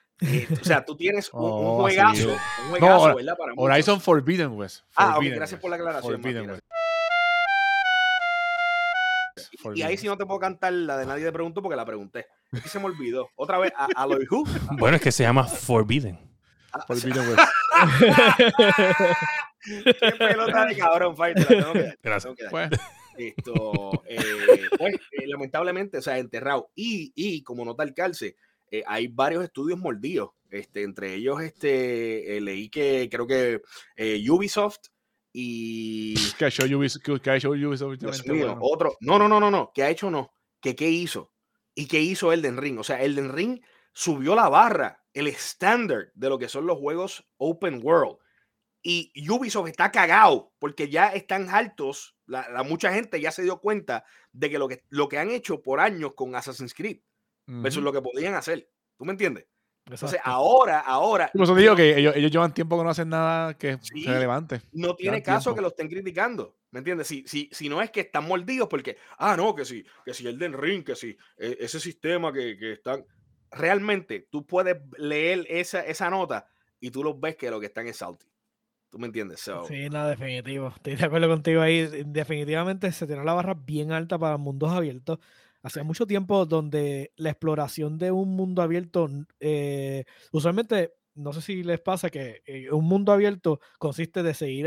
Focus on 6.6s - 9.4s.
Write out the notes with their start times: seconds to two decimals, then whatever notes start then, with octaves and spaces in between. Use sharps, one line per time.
6.73 E5
7.10 F5
7.47 G5
7.84 F#5
8.20 F5
8.57 F5
8.94 F#5